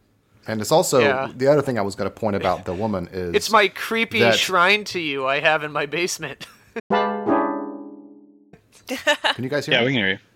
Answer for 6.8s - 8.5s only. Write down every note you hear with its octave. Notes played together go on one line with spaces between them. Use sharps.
G#3 G4 B4 F5 A5 B5
C#4 D4 E4 G4 G#4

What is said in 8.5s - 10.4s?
Can you guys hear Yeah, me? we can hear you.